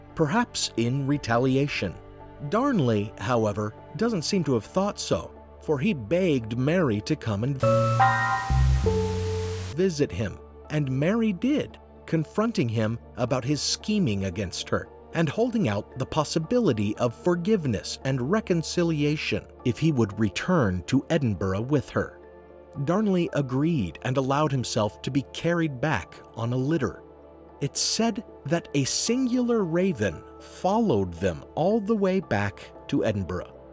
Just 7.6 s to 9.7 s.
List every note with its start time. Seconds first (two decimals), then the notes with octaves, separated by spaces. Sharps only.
7.63 A#2 C#5 E6
8.00 G5 B5 C6 D#6 F6 A#6
8.50 C2
8.84 F#2 A4